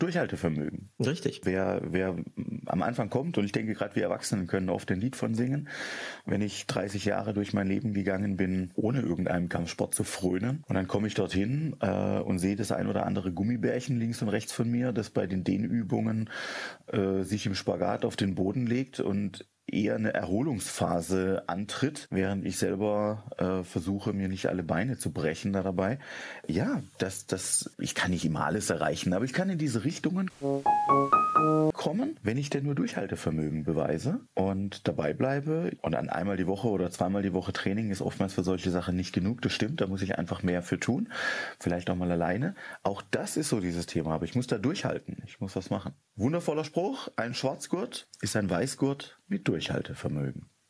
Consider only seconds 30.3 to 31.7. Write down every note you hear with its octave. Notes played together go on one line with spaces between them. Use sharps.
C#3
G#5
C#3 C#6
D#6
D#3 D#6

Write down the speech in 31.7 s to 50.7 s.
kommen, wenn ich denn nur Durchhaltevermögen beweise und dabei bleibe. Und an einmal die Woche oder zweimal die Woche Training ist oftmals für solche Sachen nicht genug. Das stimmt, da muss ich einfach mehr für tun. Vielleicht auch mal alleine. Auch das ist so dieses Thema, aber ich muss da durchhalten. Ich muss was machen. Wundervoller Spruch. Ein Schwarzgurt ist ein Weißgurt mit Durchhaltevermögen.